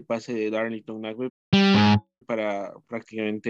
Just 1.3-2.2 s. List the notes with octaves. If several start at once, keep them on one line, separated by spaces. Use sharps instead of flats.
G3
G#2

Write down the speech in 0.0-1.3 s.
pase de Darlington Nagbe